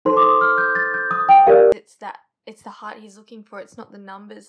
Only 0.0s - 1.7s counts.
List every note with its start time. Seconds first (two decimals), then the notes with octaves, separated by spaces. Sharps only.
0.05 D#4 A4 C5 C6
0.17 D6
0.23 D#6
0.41 F6
0.58 G6
0.75 A6
0.94 G6
1.11 D#6
1.29 G5
1.47 G4 A#4 D5 F5